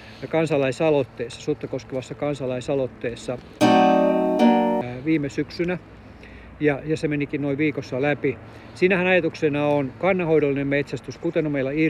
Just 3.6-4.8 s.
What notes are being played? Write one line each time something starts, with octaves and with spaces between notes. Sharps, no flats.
F#3 A3 C4 D#4 D5
F#3 A#3 D4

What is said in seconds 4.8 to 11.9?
viime syksynä ja, ja se menikin noin viikossa läpi. Siinähän ajatuksena on kannanhoidollinen metsästys, kuten on meillä